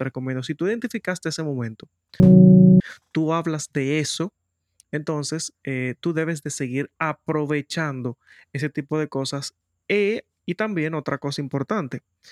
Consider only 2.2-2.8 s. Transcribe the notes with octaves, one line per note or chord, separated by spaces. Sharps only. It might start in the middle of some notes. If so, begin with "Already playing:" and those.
Already playing: C3 D#3 F#3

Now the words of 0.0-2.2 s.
recomiendo. Si tú identificaste ese momento,